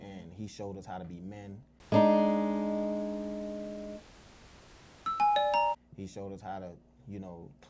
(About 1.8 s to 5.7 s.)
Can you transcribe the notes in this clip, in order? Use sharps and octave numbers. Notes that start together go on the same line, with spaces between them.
G#3 D4 D#4
E6
G#5
D5
A#5